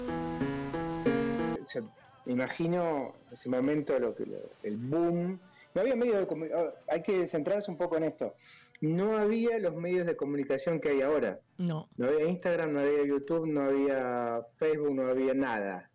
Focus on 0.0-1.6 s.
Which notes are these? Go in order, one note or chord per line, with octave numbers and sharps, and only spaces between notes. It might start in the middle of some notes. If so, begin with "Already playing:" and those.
Already playing: B3
E3
C#3
E3
C#3 A#3
E3